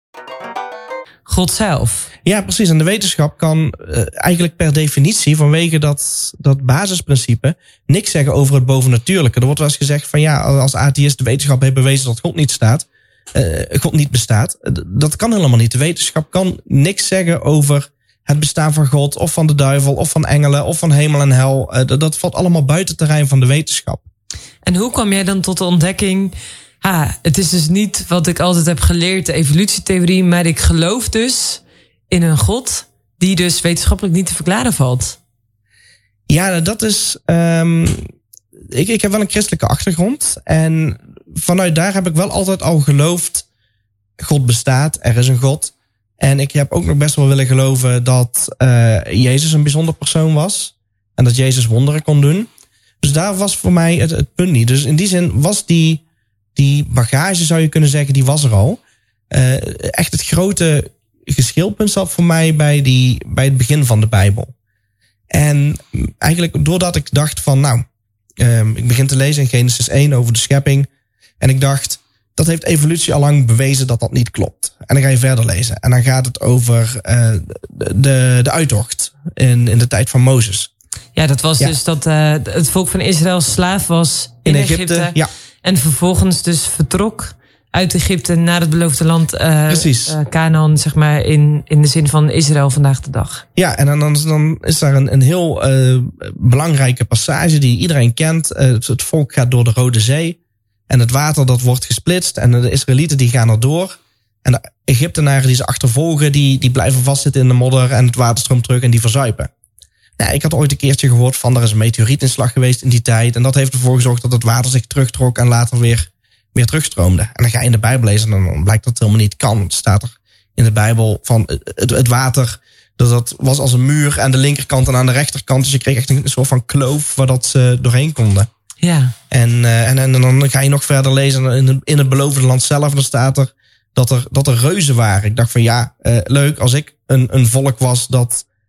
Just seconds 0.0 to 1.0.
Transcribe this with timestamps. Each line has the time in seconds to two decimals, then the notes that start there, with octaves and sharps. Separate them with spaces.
0.14 B2 F#3
0.27 C3 C5 A#5 C#6
0.40 F#3 G3 A#3
0.56 B3 G4 A4 B4 F#5 G5
0.72 A3
0.88 D#4 C5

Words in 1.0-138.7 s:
God zelf. Ja, precies. En de wetenschap kan uh, eigenlijk per definitie, vanwege dat, dat basisprincipe, niks zeggen over het bovennatuurlijke. Er wordt wel eens gezegd van ja, als atheïst de wetenschap heeft bewezen dat God niet staat, uh, God niet bestaat. Dat kan helemaal niet. De wetenschap kan niks zeggen over het bestaan van God of van de duivel of van engelen of van hemel en hel. Uh, dat, dat valt allemaal buiten het terrein van de wetenschap. En hoe kwam jij dan tot de ontdekking? Ha, het is dus niet wat ik altijd heb geleerd, de evolutietheorie, maar ik geloof dus in een God die dus wetenschappelijk niet te verklaren valt. Ja, dat is. Um, ik, ik heb wel een christelijke achtergrond. En vanuit daar heb ik wel altijd al geloofd: God bestaat, er is een God. En ik heb ook nog best wel willen geloven dat uh, Jezus een bijzonder persoon was. En dat Jezus wonderen kon doen. Dus daar was voor mij het punt niet. Dus in die zin was die, die bagage, zou je kunnen zeggen, die was er al. Uh, echt het grote geschilpunt zat voor mij bij, die, bij het begin van de Bijbel. En eigenlijk doordat ik dacht van, nou, um, ik begin te lezen in Genesis 1 over de schepping. En ik dacht, dat heeft evolutie al lang bewezen dat dat niet klopt. En dan ga je verder lezen. En dan gaat het over uh, de, de uittocht in, in de tijd van Mozes. Ja, dat was ja. dus dat uh, het volk van Israël slaaf was in, in Egypte. Egypte. Ja. En vervolgens dus vertrok uit Egypte naar het beloofde land uh. Uh, Canaan, zeg maar, in, in de zin van Israël vandaag de dag. Ja, en dan, dan is daar een, een heel uh, belangrijke passage die iedereen kent. Het, het, volk gaat door de Rode Zee en het water dat wordt gesplitst en de Israëlieten die gaan er door. En de Egyptenaren die ze achtervolgen, die, die blijven vastzitten in de modder en het water stroomt terug en die verzuipen. Ja, ik had ooit een keertje gehoord van er is een meteorietinslag geweest in die tijd. En dat heeft ervoor gezorgd dat het water zich terugtrok en later weer, weer terugstroomde. En dan ga je in de Bijbel lezen en dan blijkt dat het helemaal niet kan. Het staat er in de Bijbel van het, het water, dat, dat was als een muur aan de linkerkant en aan de rechterkant. Dus je kreeg echt een soort van kloof waar dat ze doorheen konden. Ja. En, uh, en, en, dan ga je nog verder lezen in, in het beloofde land zelf. Dan staat er dat er, dat er reuzen waren. Ik dacht van ja, uh, leuk als ik een, een volk was dat